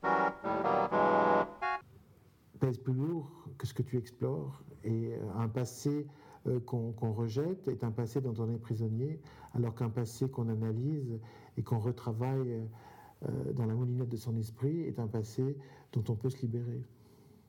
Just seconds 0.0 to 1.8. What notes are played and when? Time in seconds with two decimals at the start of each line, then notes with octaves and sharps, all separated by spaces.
0.03 E3 F#3 G3 C#4 F#4 A#4
0.43 D#2 A2 G3
0.63 A#2 D#3 F#3 G3 A#3 B3
0.91 G2 B2 E3 F#3 G#3
1.62 F#4 F5 G#5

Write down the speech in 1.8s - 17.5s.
pèse plus lourd que ce que tu explores. Et euh, un passé euh, qu'on rejette est un passé dont on est prisonnier, alors qu'un passé qu'on analyse et qu'on retravaille euh, dans la moulinette de son esprit est un passé dont on peut se libérer.